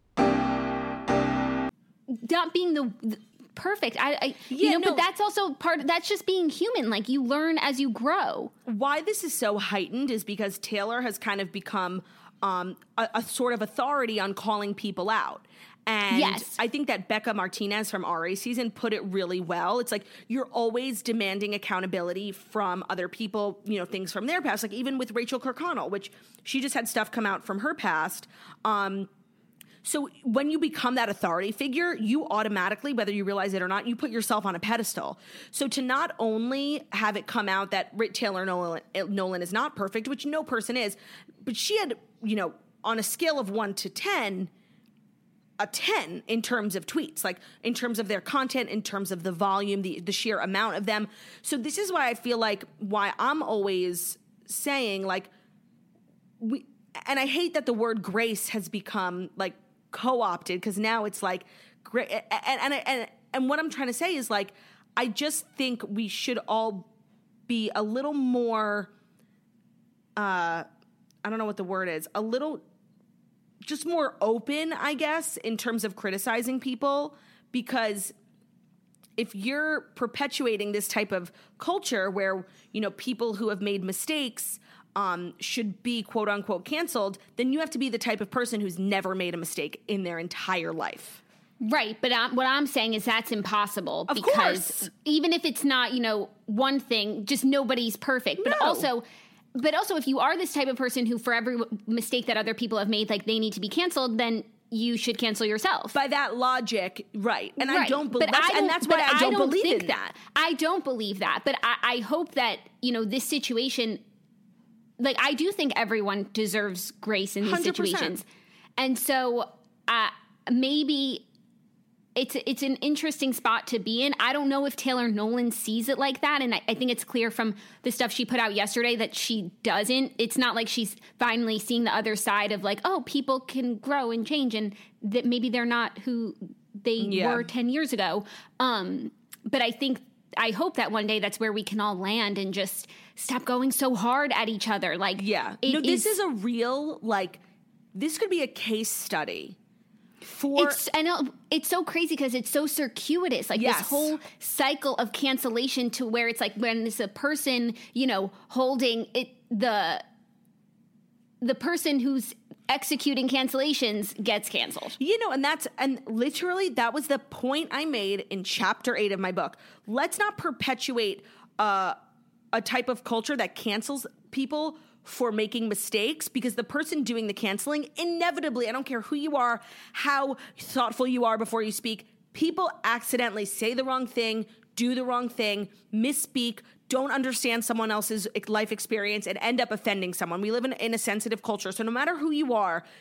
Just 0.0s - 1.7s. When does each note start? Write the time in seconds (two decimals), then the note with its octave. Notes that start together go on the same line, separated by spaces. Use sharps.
0.17 C2 C3 A#3 D4 G4
1.08 C2 C3 A#3 D4 G4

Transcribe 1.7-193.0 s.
not being the, the perfect. I, I Yeah, you know, no. but that's also part. That's just being human. Like you learn as you grow. why this is so heightened is because Taylor has kind of become um, a, a sort of authority on calling people out. And Yes. I think that Becca Martinez from Arie season put it really well. It's like you're always demanding accountability from other people, you know, things from their past. Like even with Rachael Kirkconnell, which she just had stuff come out from her past. Um, so when you become that authority figure, you automatically, whether you realize it or not, you put yourself on a pedestal. So to not only have it come out that Rit Taylor Nolan, eh, Nolan is not perfect, which no person is, but she had, you know, on a scale of one to 10, a 10 in terms of tweets, like in terms of their content, in terms of the volume, the, the sheer amount of them. So this is why I feel like why I'm always saying like we and I hate that the word grace has become like co-opted because now it's like great and, and and and what I'm trying to say is like I just think we should all be a little more uh I don't know what the word is, a little just more open, I guess, in terms of criticizing people because if you're perpetuating this type of culture where you know people who have made mistakes um, should be quote unquote canceled, then you have to be the type of person who's never made a mistake in their entire life. Right, but i what I'm saying is that's impossible Of because course. even if it's not, you know, one thing, just nobody's perfect. But No. also, but also, if you are this type of person who, for every mistake that other people have made, like they need to be canceled, then you should cancel yourself. By that logic, right? And I don't believe, I and don't- that's why but I don't, believe think in that. I don't believe that, but I, I hope that you know this situation. Like I do think everyone deserves grace in these 100%. situations, and so uh, maybe it's it's an interesting spot to be in. I don't know if Taylor Nolan sees it like that, and I, I think it's clear from the stuff she put out yesterday that she doesn't. It's not like she's finally seeing the other side of like, oh, people can grow and change, and that maybe they're not who they Yeah. were ten years ago. Um, but I think. I hope that one day that's where we can all land and just stop going so hard at each other. Like, Yeah. no, this is, a real like this could be a case study for It's and it's so crazy because it's so circuitous. Like Yes. this whole cycle of cancellation to where it's like when it's a person, you know, holding it the the person who's executing cancellations gets canceled. You know, and that's and literally that was the point I made in chapter eight of my book. Let's not perpetuate uh, a type of culture that cancels people for making mistakes because the person doing the canceling inevitably, I don't care who you are, how thoughtful you are before you speak, people accidentally say the wrong thing, do the wrong thing, misspeak, don't understand someone else's life experience, and end up offending someone. We live in, in a sensitive culture. So no matter who you are,